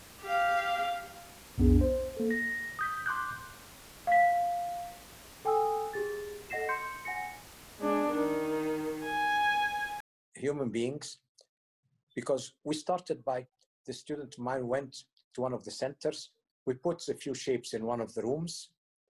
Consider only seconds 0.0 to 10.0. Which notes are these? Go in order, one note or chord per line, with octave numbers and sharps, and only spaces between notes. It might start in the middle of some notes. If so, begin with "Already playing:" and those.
G4 F5
B1 F2 B3 D4 G#4
C5
A#3 A4
A#6
D#6 G6 B6
C6 D6 F#6 G6
F5 B6
A4 G5 G#5 D#6 E6
G4 G#4 A6
A4 D#5 F#5 A#6 C7 E7
C6 G6 C#7
F#5 G#5 A#6 C#7
G#3 D4
D#3
G#5